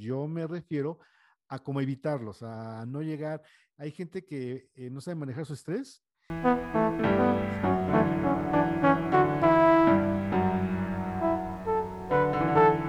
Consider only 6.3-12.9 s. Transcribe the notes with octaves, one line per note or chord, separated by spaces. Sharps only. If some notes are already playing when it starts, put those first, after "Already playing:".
Already playing: E3
B3
E3 A3
A3
G2 G3
B3
F#2 F#3 C#4
D3
E3 A3
D3 C#4
E3 D4
E3 C#4
D3 F#4
E3 E4
G2 G3
F#2 F#3
E4
A4
D3 B4
D3
E3
D3
E3 A4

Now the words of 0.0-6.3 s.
Yo me refiero a cómo evitarlos, a no llegar. Hay gente que eh, no sabe manejar su estrés